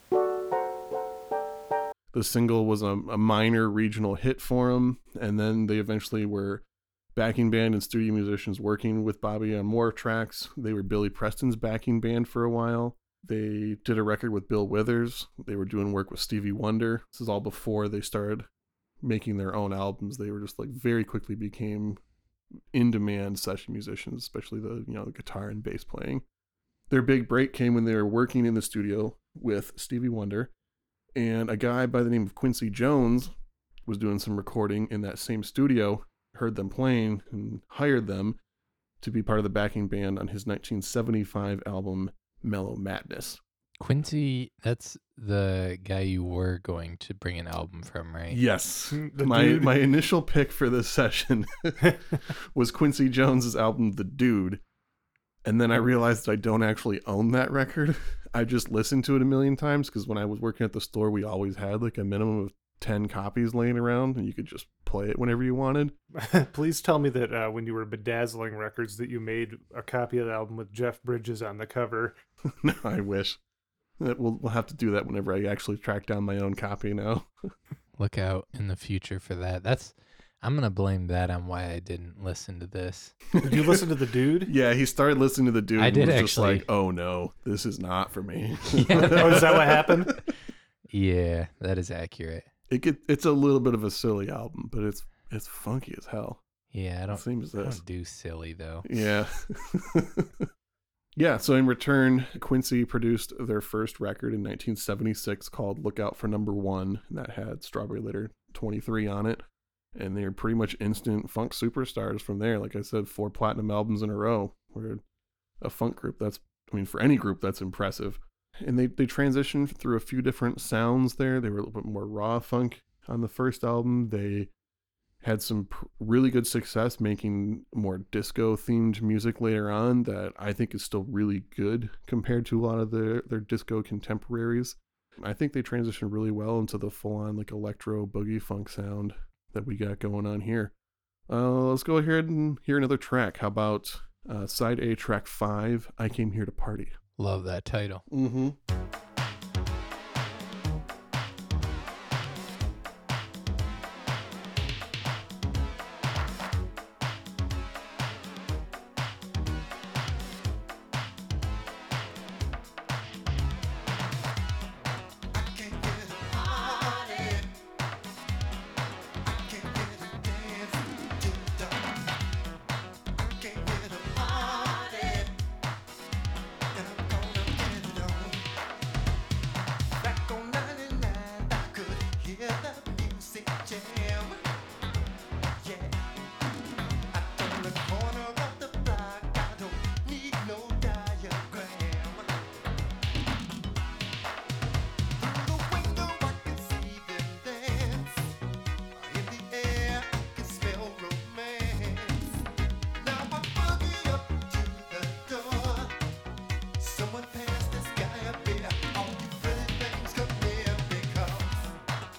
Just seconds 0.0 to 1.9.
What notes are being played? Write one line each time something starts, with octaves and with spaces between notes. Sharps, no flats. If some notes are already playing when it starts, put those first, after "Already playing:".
F#4 A4 D5
A4 C5 F#5 A#5
A4 C5 F#5 A#5
A4 D5 G5 A#5
A4 D5 G5 A#5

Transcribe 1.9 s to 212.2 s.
the single was a, a minor regional hit for them, and then they eventually were backing band and studio musicians working with Bobby on more tracks. They were Billy Preston's backing band for a while. They did a record with Bill Withers. They were doing work with Stevie Wonder. This is all before they started making their own albums. They were just like very quickly became in demand session musicians, especially the you know the guitar and bass playing. Their big break came when they were working in the studio with Stevie Wonder, and a guy by the name of Quincy Jones was doing some recording in that same studio heard them playing and hired them to be part of the backing band on his 1975 album Mellow Madness. Quincy, that's the guy you were going to bring an album from, right? Yes. My my initial pick for this session was Quincy Jones's album The Dude. And then I realized I don't actually own that record. I just listened to it a million times because when I was working at the store, we always had like a minimum of 10 copies laying around and you could just play it whenever you wanted. Please tell me that uh, when you were bedazzling records that you made a copy of the album with Jeff Bridges on the cover. No, I wish. We'll, we'll have to do that whenever I actually track down my own copy now. Look out in the future for that. That's I'm gonna blame that on why I didn't listen to this. Did you listen to the dude? Yeah, he started listening to the dude. I and did was just actually. like, oh no, this is not for me. oh, is that what happened? Yeah, that is accurate. it get, it's a little bit of a silly album, but it's it's funky as hell. Yeah, I don't, Same as I don't do silly though. Yeah. yeah, so in return, Quincy produced their first record in 1976 called Look Out for Number One, and that had Strawberry Letter 23 on it. And they're pretty much instant funk superstars from there. Like I said, four platinum albums in a row. We're a funk group. That's, I mean, for any group, that's impressive. And they, they transitioned through a few different sounds there. They were a little bit more raw funk on the first album. They had some pr- really good success making more disco themed music later on that I think is still really good compared to a lot of their, their disco contemporaries. I think they transitioned really well into the full on like electro boogie funk sound that we got going on here. Uh, let's go ahead and hear another track. How about uh, side A, track five? I came here to party. Love that title. Mm-hmm.